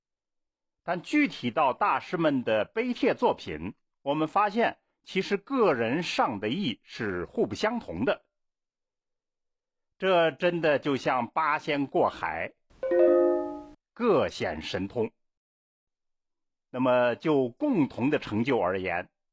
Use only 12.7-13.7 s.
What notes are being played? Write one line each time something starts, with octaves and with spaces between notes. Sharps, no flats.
C5
F4
D#5
D4